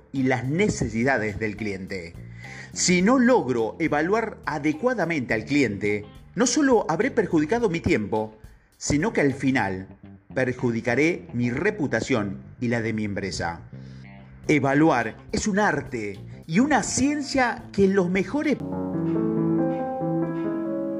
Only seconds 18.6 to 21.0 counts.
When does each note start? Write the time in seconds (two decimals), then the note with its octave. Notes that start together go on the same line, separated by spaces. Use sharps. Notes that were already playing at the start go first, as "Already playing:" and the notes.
Already playing: F#2 D#3
18.72 F#2
18.93 E3
19.15 A3
19.37 E3
19.58 C4
19.79 C4
20.01 E3
20.22 E4
20.44 G#3
20.65 C#4